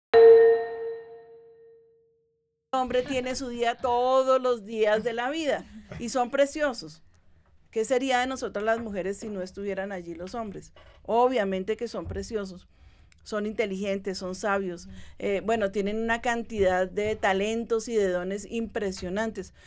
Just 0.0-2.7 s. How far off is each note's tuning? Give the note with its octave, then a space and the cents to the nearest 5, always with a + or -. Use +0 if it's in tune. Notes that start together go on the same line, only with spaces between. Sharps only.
A#4 -35 F5 +5